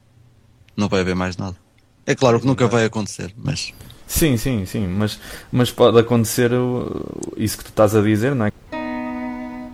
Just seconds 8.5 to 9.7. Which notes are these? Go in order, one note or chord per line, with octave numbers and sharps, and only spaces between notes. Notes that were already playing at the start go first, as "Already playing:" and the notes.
B3 D#4